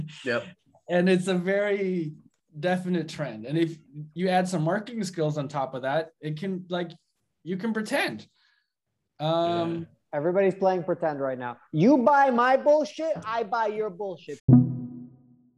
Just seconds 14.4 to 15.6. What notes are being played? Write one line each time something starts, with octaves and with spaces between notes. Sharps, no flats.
C3 E3 B3